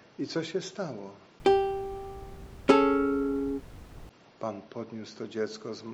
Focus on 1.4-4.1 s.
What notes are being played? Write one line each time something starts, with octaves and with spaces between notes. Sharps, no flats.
G4
C#4 G#4 A4